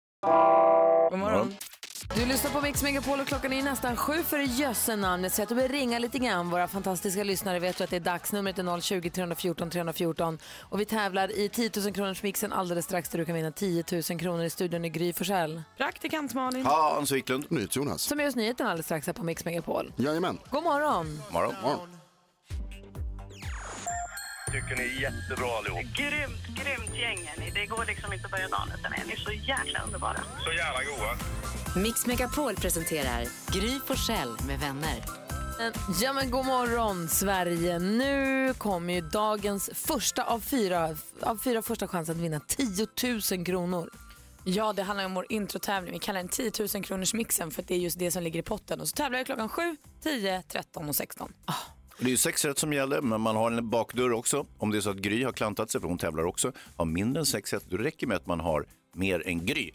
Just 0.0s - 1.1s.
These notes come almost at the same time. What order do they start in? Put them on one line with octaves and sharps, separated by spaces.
G3 E3 F4